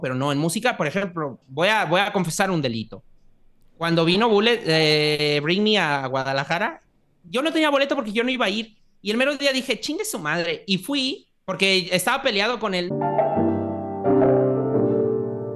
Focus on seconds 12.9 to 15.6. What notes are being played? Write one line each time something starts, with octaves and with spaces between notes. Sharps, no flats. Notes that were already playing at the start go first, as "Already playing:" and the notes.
Already playing: D3 G3 A#3 D4
F5 A5
E5 G5
G2 E3 A#3
C3 G3 D4 D5 F5
C5 E5
A4
A#2 G3 D4 A4
A4